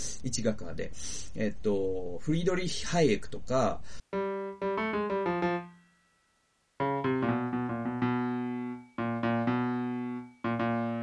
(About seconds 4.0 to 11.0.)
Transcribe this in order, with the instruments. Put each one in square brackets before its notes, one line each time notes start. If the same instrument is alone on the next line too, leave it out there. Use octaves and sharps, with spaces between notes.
[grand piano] G3
G3
A3
G#3
G3
F3
F3
C#3
C3
A#2
B2
B2
A#2
B2
B2
A#2
A#2
B2
A#2
A#2